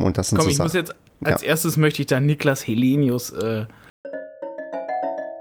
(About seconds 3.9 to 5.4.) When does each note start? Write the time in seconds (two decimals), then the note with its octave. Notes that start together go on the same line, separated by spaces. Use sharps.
4.05 C#5
4.13 C5 D#5
4.42 E4 C#5
4.58 D#5
4.73 C5 E5 G#5
4.89 D#5 F#5
5.03 E4 C#5 E5
5.18 D#5